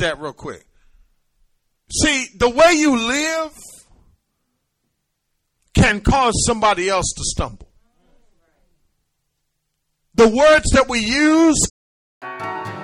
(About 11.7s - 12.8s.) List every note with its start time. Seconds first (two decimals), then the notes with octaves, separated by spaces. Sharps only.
12.22 C3 F#4 A5
12.40 E3 D#4 A4 A#5
12.65 D3 F3 G3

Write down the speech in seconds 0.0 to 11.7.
that real quick. See, the way you live can cause somebody else to stumble. The words that we use